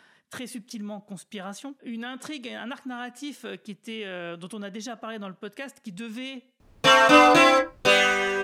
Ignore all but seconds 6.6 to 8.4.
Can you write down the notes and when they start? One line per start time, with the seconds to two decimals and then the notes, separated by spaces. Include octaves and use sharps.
6.84 A3 C4
7.09 B3 D4
7.35 C4 E4
7.85 G3 B3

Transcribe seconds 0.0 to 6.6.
très subtilement conspiration. Une intrigue, un arc narratif qui était, euh, dont on a déjà parlé dans le podcast, qui devait